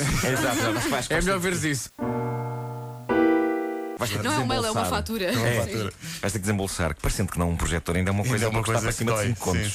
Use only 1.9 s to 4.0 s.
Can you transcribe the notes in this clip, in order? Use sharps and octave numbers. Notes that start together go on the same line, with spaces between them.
B2 A#3 D4
A#3 E4 G4 B4